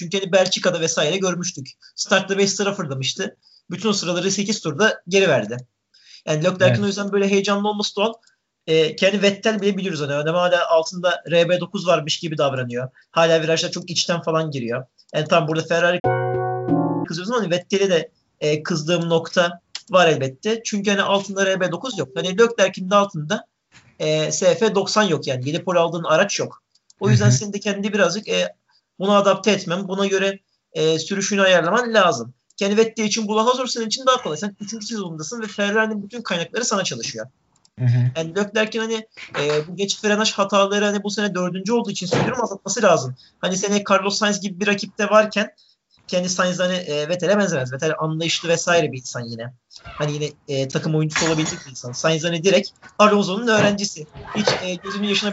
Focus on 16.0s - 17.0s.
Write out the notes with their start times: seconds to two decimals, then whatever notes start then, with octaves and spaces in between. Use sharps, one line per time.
16.04 B2 F#4 A#4 C5 F#5
16.34 F#4
16.68 E3 C#4 D4 F4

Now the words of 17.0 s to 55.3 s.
kızıyoruz ama hani Vettel'e de e, kızdığım nokta var elbette. Çünkü hani altında RB9 yok. Hani Leclerc'in de altında e, SF90 yok yani. Gelip aldığın araç yok. O yüzden senin de kendi birazcık e, buna adapte etmem, buna göre e, sürüşünü ayarlaman lazım. Kendi Vettel için bu daha zor senin için daha kolay. Sen 3. sezonundasın ve Ferrari'nin bütün kaynakları sana çalışıyor. Hı hı. Yani Leclerc'in hani e, bu geç frenaj hataları hani bu sene dördüncü olduğu için söylüyorum azaltması lazım. Hani sene Carlos Sainz gibi bir rakipte varken kendi Sainz hani e, Vettel'e benzemez. Vettel anlayışlı vesaire bir insan yine. Hani yine e, takım oyuncusu olabilecek bir insan. Sainz hani direkt Alonso'nun öğrencisi. Hiç e, gözünün yaşına